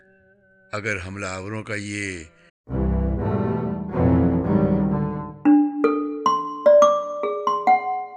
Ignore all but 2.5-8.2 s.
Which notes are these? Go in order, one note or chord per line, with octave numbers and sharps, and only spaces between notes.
C2 G2 E3
E2 G#2 B2 G3 A3
A1 F2 B2 E3 F#3
C#2 G#2 C3 D#3 F#3 G3
D3
D4
A4
C6
D5
D6
G#4
C6
F#5